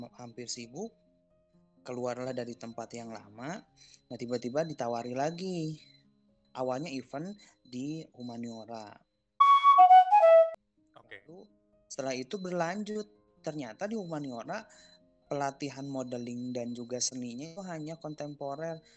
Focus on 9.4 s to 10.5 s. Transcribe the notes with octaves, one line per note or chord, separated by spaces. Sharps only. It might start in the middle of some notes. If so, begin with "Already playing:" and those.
Already playing: C#6
F#5
F#5
G#5
E5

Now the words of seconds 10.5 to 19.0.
Oke. Lalu setelah itu berlanjut. Ternyata di humaniora pelatihan modeling dan juga seninya itu hanya kontemporer.